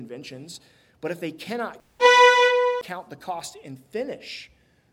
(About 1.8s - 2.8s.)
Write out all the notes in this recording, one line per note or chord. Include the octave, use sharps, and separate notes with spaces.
B4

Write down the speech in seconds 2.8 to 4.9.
count the cost and finish,